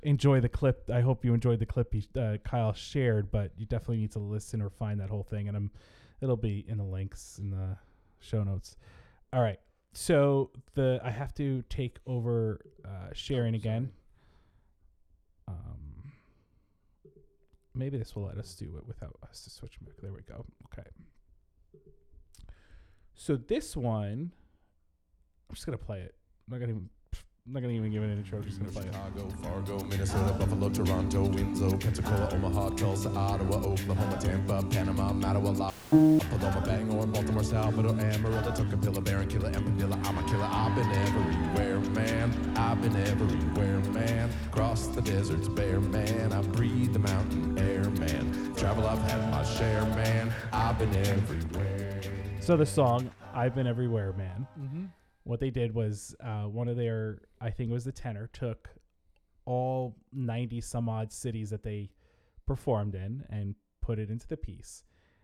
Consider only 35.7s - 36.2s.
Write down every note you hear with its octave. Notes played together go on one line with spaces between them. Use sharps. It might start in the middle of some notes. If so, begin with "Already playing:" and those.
D#3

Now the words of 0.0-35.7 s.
enjoy the clip. I hope you enjoyed the clip he, uh, Kyle shared, but you definitely need to listen or find that whole thing, and I'm, it'll be in the links in the show notes. All right, so the I have to take over uh, sharing Oh, again. Um, maybe this will let us do it without us to switch back. There we go. Okay. So this one, I'm just gonna play it. I'm not gonna even I'm not gonna even give it an intro. Just gonna play it. Chicago, Fargo, Minnesota, Buffalo, Toronto, Winslow, Pensacola, Omaha, Tulsa, Ottawa, Oklahoma, Tampa, Panama, Mattawa, La